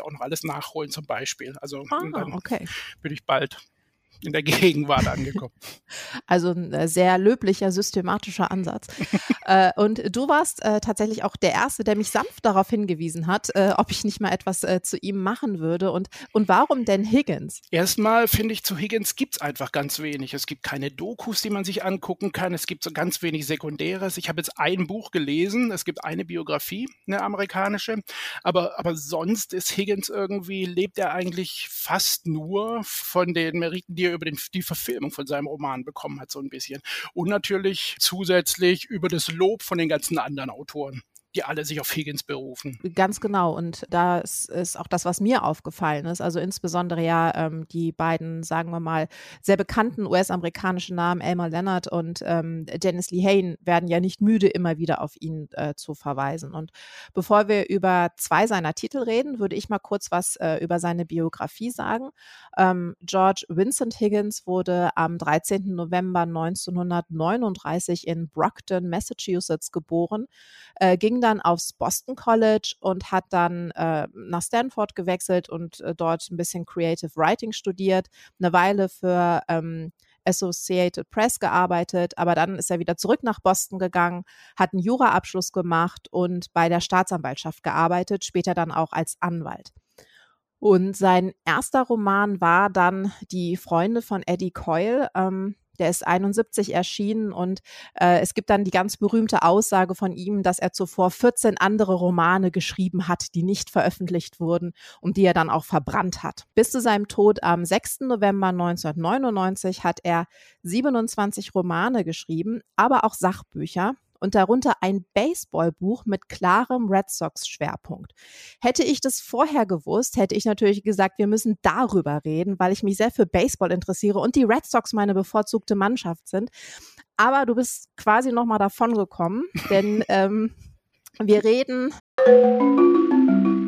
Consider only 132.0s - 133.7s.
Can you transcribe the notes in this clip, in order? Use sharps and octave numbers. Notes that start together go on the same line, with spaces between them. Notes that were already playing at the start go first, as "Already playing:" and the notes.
C5
A3 B4
A3
C#4
F4
E4
C4
G3
E4